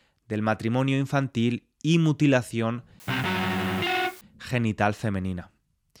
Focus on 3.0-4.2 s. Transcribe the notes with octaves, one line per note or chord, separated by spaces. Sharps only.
B1 C3
G2 F#3
F4 F#4